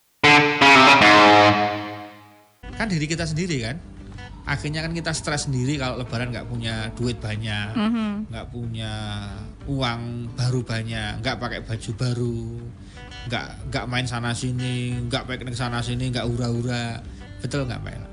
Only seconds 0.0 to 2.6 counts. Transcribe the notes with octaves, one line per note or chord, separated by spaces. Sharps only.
D3
C#3
C3
C#3
G#2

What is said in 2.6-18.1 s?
Kan diri kita sendiri kan? Akhirnya kan kita stres sendiri kalau lebaran nggak punya duit banyak, Mhm. nggak punya uang baru banyak, nggak pakai baju baru, nggak nggak main sana sini, nggak piknik sana sini, nggak hura-hura, betul nggak Ella?